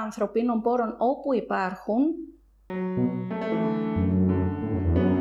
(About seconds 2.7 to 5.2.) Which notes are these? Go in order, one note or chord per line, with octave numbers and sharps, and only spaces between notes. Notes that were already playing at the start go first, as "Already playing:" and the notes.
Already playing: F#3
B2
A3
A3
E3
D3
F#2
D3
A2
F#2
E2
F#2 B3